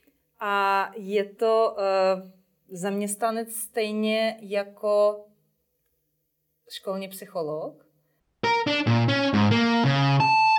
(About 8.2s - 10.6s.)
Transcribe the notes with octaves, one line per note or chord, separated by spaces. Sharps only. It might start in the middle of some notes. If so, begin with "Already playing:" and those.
A#4
D4
A#2
C#4
G#2
A#3
C#3
A5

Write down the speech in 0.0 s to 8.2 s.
a je to uh, zaměstnanec stejně jako školní psycholog.